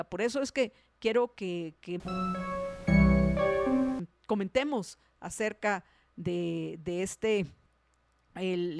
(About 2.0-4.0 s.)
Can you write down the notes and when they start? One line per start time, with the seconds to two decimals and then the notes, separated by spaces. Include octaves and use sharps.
2.05 F3 F#3 E6
2.35 C#5
2.87 C2 E3 G3 C#5 C#7
3.37 G4 C#5 D5
3.66 C4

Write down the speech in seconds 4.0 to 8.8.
comentemos acerca de, este el